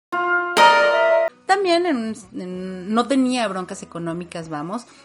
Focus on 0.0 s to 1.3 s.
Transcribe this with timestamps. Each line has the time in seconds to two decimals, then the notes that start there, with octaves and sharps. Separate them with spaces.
0.12 F4
0.57 A#4 D5 D#5 A#5
0.92 E5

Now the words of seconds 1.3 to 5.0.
también en, no tenía broncas económicas, vamos,